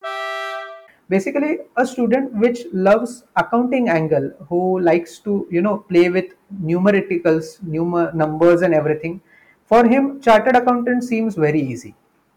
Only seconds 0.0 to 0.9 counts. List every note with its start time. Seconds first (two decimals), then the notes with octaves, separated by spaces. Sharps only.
0.04 G4 E5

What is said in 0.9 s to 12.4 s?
basically a student which loves accounting angle who likes to you know play with numericals num numbers and everything for him chartered accountant seems very easy